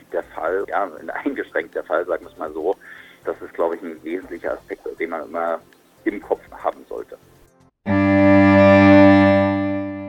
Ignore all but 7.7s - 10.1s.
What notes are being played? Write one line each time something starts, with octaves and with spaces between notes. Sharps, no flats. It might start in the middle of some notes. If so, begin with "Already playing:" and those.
G2 D4